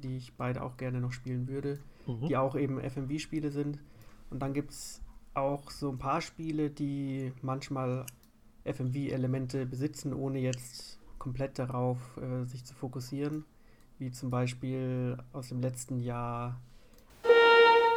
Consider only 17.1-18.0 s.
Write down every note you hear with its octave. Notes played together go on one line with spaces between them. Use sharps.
A#4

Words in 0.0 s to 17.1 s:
die ich beide auch gerne noch spielen würde, mhm. die auch eben FMV-Spiele sind. Und dann gibt es auch so ein paar Spiele, die manchmal FMV-Elemente besitzen, ohne jetzt komplett darauf äh, sich zu fokussieren. Wie zum Beispiel aus dem letzten Jahr